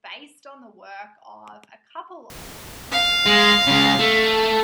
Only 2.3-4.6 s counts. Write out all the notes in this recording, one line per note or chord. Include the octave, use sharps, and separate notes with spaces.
F5
G#3
C#3 G#3
A3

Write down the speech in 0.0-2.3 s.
based on the work of a couple